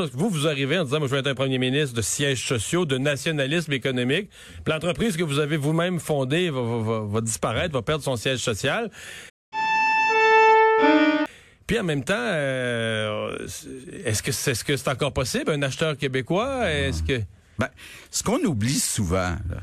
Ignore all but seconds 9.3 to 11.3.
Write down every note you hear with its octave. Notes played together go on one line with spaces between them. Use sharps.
A5
A4
D4 D#4